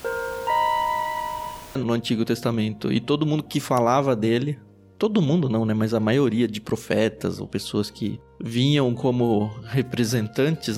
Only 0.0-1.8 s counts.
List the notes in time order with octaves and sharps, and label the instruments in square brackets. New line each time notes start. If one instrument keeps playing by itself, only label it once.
[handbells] A#4 C5
[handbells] D#5 A#5 [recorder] B5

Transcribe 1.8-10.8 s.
no Antigo Testamento. E todo mundo que falava dele, todo mundo não, né, mas a maioria de profetas ou pessoas que vinham como representantes,